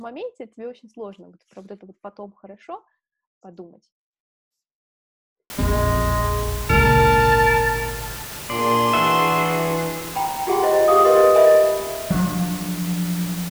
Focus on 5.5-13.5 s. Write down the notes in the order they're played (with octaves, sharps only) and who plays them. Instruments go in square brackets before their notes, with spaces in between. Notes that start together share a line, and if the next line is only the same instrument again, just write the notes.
[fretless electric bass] E1 A#1 F2 [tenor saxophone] G#3 [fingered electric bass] C4
[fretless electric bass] G#1 A#2 D3 [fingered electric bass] C#2 G#3 [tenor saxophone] A#4 [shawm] A5
[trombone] A#2 [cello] D4 G#4 [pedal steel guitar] D5 [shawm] C6
[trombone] E3 [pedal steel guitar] F#4 E5
[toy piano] G5 A#5 B5
F4 G4 G#4 F#5 G5 C6
E4 F4 C5 D#5
G4 G#4 F5 D#6
G4 A#4 B4 D#5 F5 C6
A#4 D#5 E5 G#5 B5
[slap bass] F3 F#3 D4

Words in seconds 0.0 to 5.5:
моменте, тебе очень сложно вот про вот это вот потом хорошо подумать.